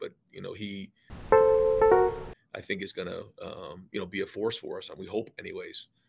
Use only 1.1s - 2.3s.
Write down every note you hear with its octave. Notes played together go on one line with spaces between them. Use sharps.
A4 C5
A4
F#4 A#4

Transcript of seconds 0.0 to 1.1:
but you know he